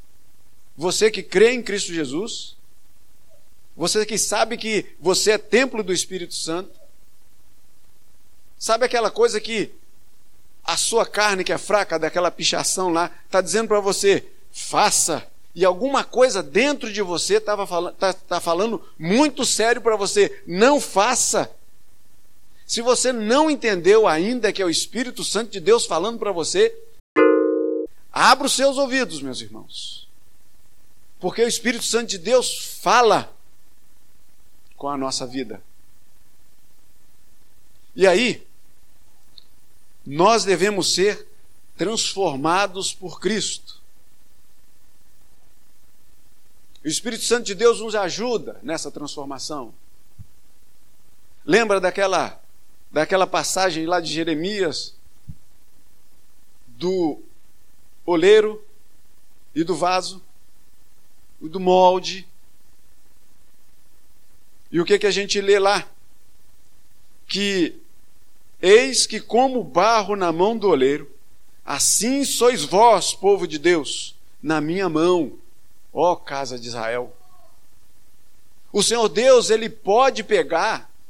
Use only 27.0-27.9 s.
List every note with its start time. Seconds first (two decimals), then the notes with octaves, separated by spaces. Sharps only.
27.16 D#4 F#4 A4 A#4 C5